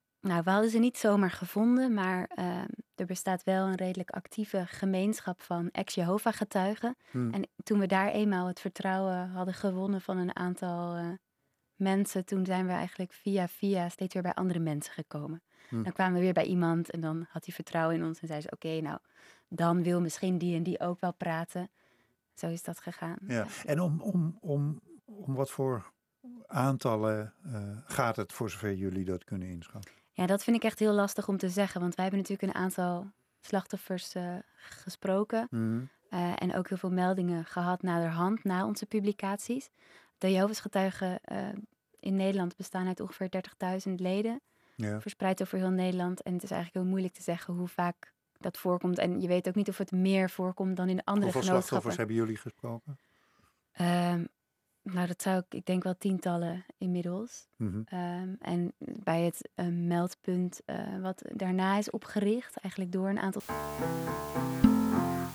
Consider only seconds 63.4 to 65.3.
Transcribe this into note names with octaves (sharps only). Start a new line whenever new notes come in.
D2
C3 E3
D2
C3 E3
F1 A3 C4
F2 C3 F3